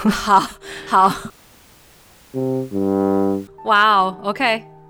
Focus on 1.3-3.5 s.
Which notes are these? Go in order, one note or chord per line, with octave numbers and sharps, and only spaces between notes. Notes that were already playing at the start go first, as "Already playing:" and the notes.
C3
G2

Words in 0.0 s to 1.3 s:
好，好，